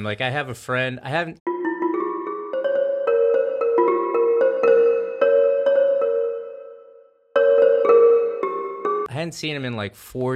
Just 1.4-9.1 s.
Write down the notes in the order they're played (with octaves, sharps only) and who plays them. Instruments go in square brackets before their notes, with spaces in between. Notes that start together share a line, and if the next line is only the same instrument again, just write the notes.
[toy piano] F4
E4
F4
G#4
G4
G#4
C5
C#5
C5
A#4 C#5
C5
A#4
F4
G4
A#4
C5
A#4
C5
A#4 C#5
C#5
C5
A#4
A#4 C#5
A#4
C5
G#4
A#4
G4
G#4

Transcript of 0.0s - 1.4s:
Like I have a friend, I haven't,